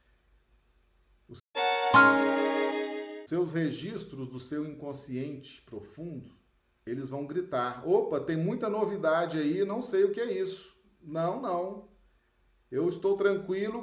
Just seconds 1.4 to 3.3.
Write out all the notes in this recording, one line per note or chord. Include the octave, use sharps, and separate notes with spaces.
A#4 C#5 F#5 A5
C#4 D#4 G#4 C6 F6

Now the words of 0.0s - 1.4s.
Os